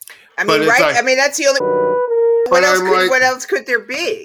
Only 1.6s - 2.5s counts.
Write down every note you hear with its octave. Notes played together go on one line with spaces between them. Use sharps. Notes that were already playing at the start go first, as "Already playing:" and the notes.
Already playing: G2 D#3 F#3 B4
A#4